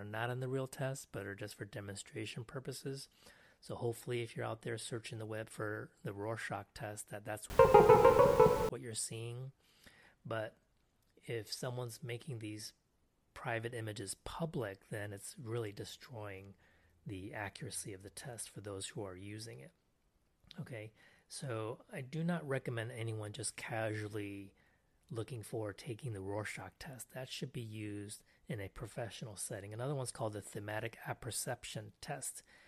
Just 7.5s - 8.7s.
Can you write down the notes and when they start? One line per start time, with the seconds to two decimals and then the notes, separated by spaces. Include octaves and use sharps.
7.59 A#4 C5
7.74 G#4 A#4
7.89 A4 B4
8.05 A#4 C5
8.19 B4 C#5
8.40 A4 B4